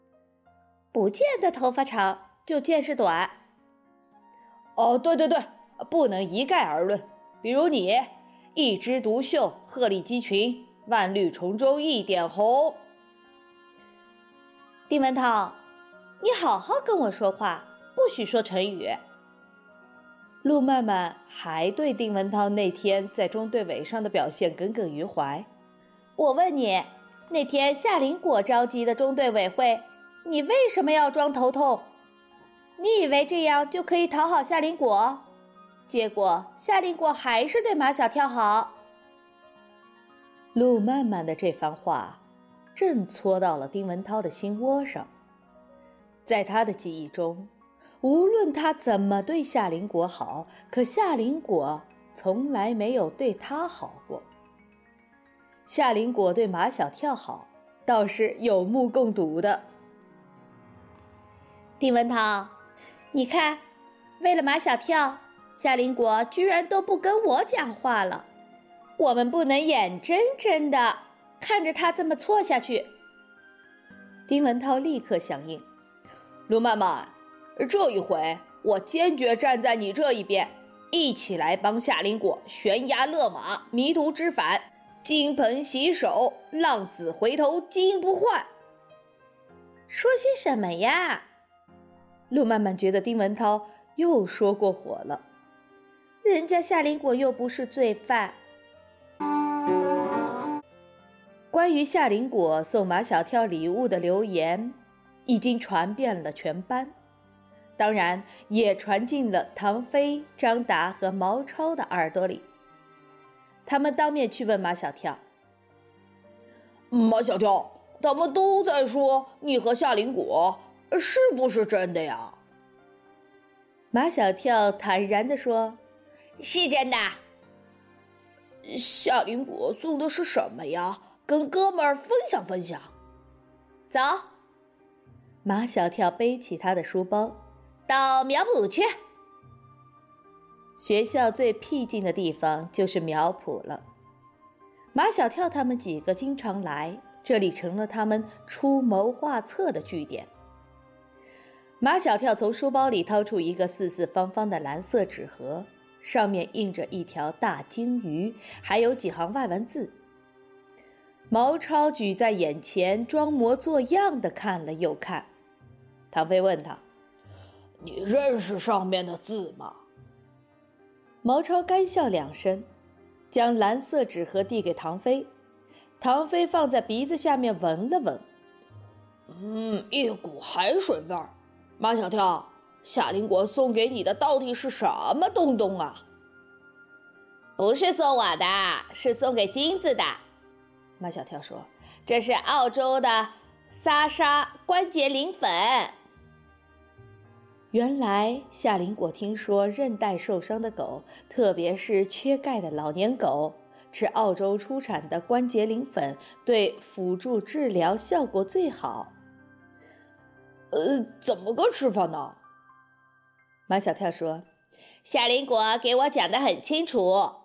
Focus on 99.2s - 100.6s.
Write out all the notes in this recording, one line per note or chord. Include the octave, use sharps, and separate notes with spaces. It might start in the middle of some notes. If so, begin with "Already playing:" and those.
Already playing: G3 D4
F#3
C#4
B3
G3
A#3
B3
D4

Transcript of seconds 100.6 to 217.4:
关于夏林果送马小跳礼物的流言，已经传遍了全班，当然也传进了唐飞、张达和毛超的耳朵里。他们当面去问马小跳：“马小跳，他们都在说你和夏林果，是不是真的呀？”马小跳坦然地说：“是真的。”夏林果送的是什么呀？跟哥们儿分享分享。走，马小跳背起他的书包，到苗圃去。学校最僻静的地方就是苗圃了。马小跳他们几个经常来这里，成了他们出谋划策的据点。马小跳从书包里掏出一个四四方方的蓝色纸盒。上面印着一条大鲸鱼，还有几行外文字。毛超举在眼前，装模作样的看了又看。唐飞问他：“你认识上面的字吗？”毛超干笑两声，将蓝色纸盒递给唐飞。唐飞放在鼻子下面闻了闻，嗯，一股海水味儿。马小跳。夏林果送给你的到底是什么东东啊？不是送我的，是送给金子的。马小跳说：“这是澳洲的萨沙关节磷粉。”原来夏林果听说韧带受伤的狗，特别是缺钙的老年狗，吃澳洲出产的关节磷粉对辅助治疗效果最好。呃，怎么个吃法呢？马小跳说：“夏林果给我讲的很清楚，